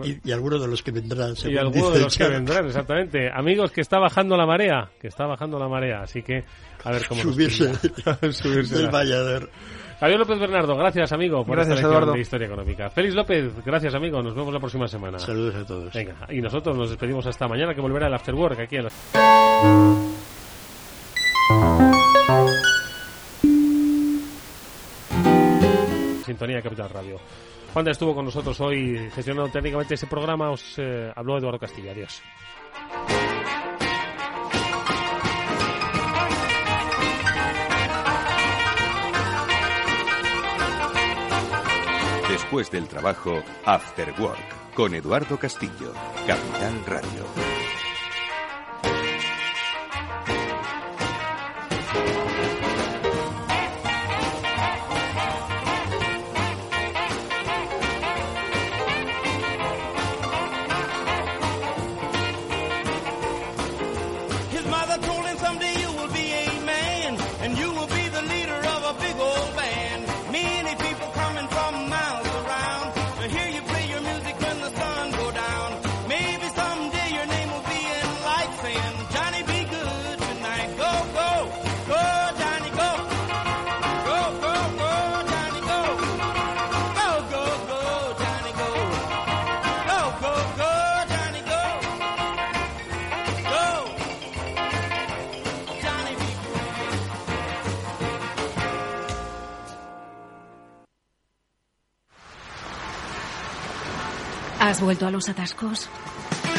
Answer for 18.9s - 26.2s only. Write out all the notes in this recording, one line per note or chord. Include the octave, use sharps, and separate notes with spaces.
A3 C#5
G#2
B6
C6
A2
E2
C4
C#6
C#5
C3
G#6
F#6
D4
E2 C3 F3
D#3 F3 B3 D#4 G4
G3 G#3 B4 C5
C#4 E4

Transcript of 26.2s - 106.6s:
sintonía Capital Radio. Juan estuvo con nosotros hoy gestionando técnicamente ese programa, os eh, habló Eduardo Castilla. Adiós. Después del trabajo, After Work con Eduardo Castillo, Capital Radio. Vuelto a los atascos?